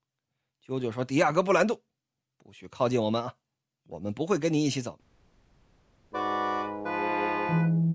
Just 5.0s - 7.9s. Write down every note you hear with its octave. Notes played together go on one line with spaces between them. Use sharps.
G#2 F#4 B4 D5
F3 B4
E3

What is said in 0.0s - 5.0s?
九九说：“迪亚哥布兰度。”不许靠近我们啊！我们不会跟你一起走。